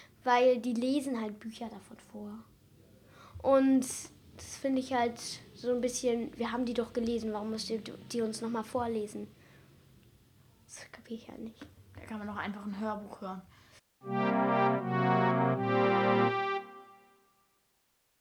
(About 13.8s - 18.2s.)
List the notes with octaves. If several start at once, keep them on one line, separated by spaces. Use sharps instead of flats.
C3 G3 A#3 G4
G4
C3 F#3 A#3 F#4
A#2 G3 C4 G4